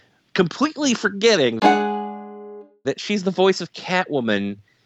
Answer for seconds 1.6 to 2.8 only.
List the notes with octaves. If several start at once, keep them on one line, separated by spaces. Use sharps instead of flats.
G#3 D4 G#4 A4 F#5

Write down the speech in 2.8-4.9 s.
that she's the voice of Catwoman